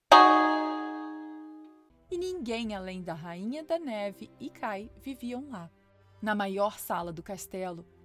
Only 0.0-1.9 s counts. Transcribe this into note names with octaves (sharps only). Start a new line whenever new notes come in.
D#4 F#4 G#4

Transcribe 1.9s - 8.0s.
e ninguém além da Rainha da Neve e Kai viviam lá. Na maior sala do castelo,